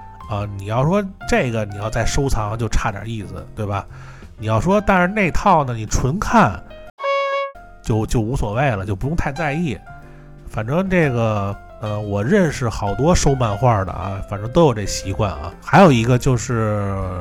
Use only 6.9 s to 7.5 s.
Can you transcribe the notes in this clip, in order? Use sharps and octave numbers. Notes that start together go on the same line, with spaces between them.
C#5